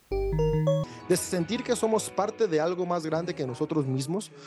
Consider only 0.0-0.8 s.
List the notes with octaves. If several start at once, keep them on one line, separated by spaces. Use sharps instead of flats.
G1 G4
D#3
A#4
D#3
C#5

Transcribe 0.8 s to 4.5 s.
de sentir que somos parte de algo más grande que nosotros mismos,